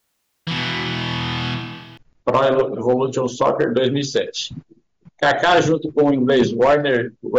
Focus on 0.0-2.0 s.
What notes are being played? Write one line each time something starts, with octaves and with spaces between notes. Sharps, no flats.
B2 E3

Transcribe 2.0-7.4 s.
Pro Evolution Soccer 2007. Kaká, junto com o inglês Warner